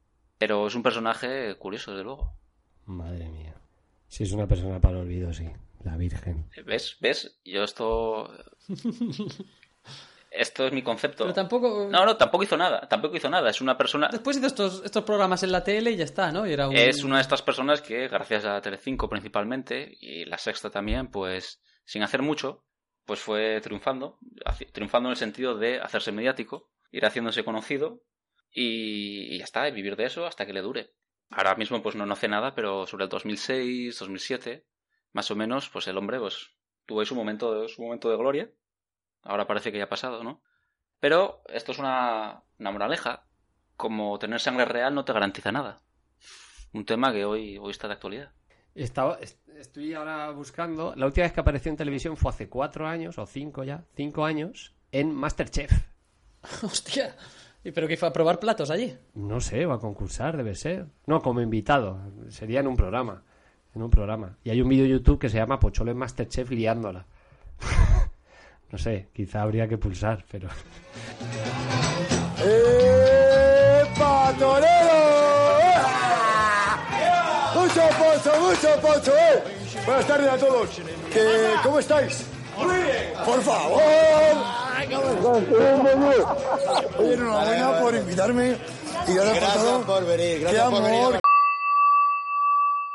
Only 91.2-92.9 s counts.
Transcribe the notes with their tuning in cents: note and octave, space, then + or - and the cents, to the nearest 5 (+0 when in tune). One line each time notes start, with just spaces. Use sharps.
D6 -35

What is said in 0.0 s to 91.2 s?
Pero es un personaje curioso, desde luego. Madre mía. Si es una persona para el olvido, sí. La Virgen. ¿Ves? ¿Ves? Yo esto... Esto es mi concepto. Pero tampoco... No, no, tampoco hizo nada. Tampoco hizo nada. Es una persona... Después hizo estos, estos programas en la tele y ya está, ¿no? Y era un... Es una de estas personas que, gracias a Telecinco principalmente, y la Sexta también, pues, sin hacer mucho, pues fue triunfando. Triunfando en el sentido de hacerse mediático, ir haciéndose conocido, y, y ya está, y vivir de eso hasta que le dure. Ahora mismo, pues no, no hace nada, pero sobre el 2006, 2007, más o menos, pues el hombre, pues, tuvo ahí su momento, de, su momento de gloria. Ahora parece que ya ha pasado, ¿no? Pero esto es una, una moraleja. Como tener sangre real no te garantiza nada. Un tema que hoy, hoy está de actualidad. Estaba, est- estoy ahora buscando. La última vez que apareció en televisión fue hace cuatro años, o cinco ya, cinco años, en Masterchef. Hostia. ¿Y pero que fue a probar platos allí? No sé, va a concursar, debe ser. No, como invitado. Sería en un programa. En un programa. Y hay un vídeo de YouTube que se llama Pocholo en Masterchef liándola. no sé, quizá habría que pulsar, pero. ¡Epa, torero! ¡Mucho pozo, mucho pozo, eh! Buenas tardes a todos. ¿Qué- ¿Cómo estáis? ¡Por favor! Oye, enhorabuena por invitarme. Y ahora Gracias pasado- por venir, ¡Qué gracias por venir amor!